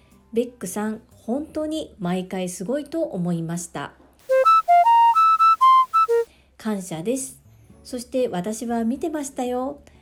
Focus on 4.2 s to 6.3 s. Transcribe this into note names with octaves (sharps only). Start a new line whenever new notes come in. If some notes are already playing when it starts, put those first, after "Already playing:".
C5
E6
F5
A#5
E6
E6
C6
E6
A#4